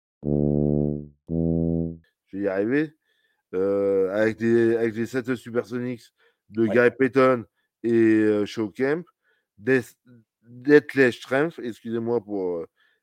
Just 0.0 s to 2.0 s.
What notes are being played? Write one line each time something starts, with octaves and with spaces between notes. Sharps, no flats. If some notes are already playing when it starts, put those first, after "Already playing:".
D2
E2